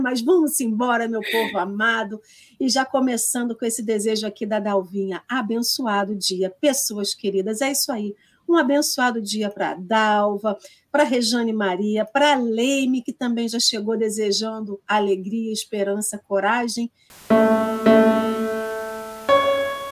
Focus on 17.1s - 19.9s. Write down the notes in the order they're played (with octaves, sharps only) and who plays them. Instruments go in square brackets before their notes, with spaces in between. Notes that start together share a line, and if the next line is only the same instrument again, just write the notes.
[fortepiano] A3
A3
C#5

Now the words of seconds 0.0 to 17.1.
Mas vamos embora, meu povo amado, e já começando com esse desejo aqui da Dalvinha, abençoado dia, pessoas queridas, é isso aí. Um abençoado dia para a Dalva, para Rejane Maria, para Leime, que também já chegou desejando alegria, esperança, coragem,